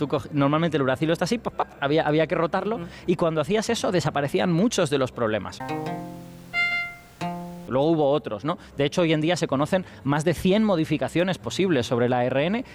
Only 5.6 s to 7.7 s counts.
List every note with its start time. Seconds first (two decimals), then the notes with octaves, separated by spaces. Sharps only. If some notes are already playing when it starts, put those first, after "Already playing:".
Already playing: C3 C4
5.69 D#3
5.86 F3
6.54 F5
7.21 F3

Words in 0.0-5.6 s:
Tú normalmente el uracilo está así, pop, pop, había, había que rotarlo, y cuando hacías eso desaparecían muchos de los problemas.